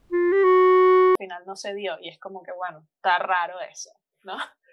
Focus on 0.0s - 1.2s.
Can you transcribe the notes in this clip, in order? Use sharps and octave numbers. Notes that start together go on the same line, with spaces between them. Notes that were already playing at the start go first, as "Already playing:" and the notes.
F4
G4
F#4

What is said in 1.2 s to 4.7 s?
final no se dio. Y es como que, bueno, está raro eso, ¿no?